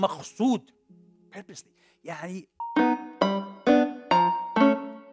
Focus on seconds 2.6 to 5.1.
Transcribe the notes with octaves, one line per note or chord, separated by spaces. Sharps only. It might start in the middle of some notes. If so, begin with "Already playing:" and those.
Already playing: A#5
B3 D#4
G3 B5
B3 D4
F3 A#5
A3 C#4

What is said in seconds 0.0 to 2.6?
مقصود. Purposely. يعني